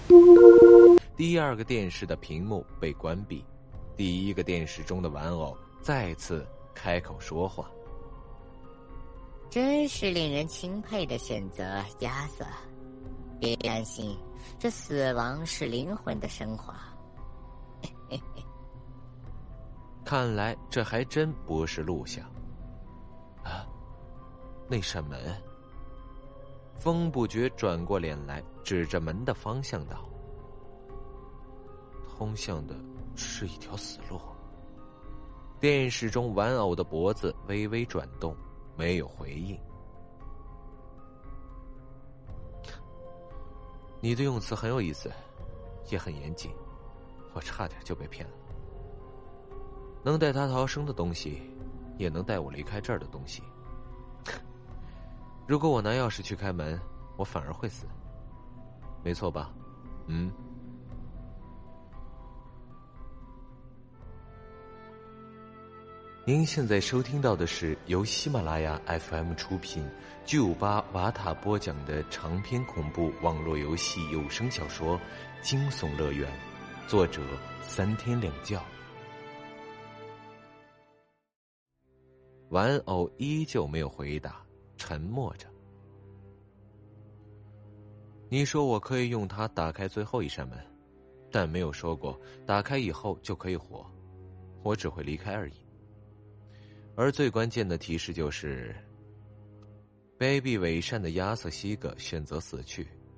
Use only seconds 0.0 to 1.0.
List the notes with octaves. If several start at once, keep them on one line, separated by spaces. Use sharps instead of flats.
F4
A#4
F4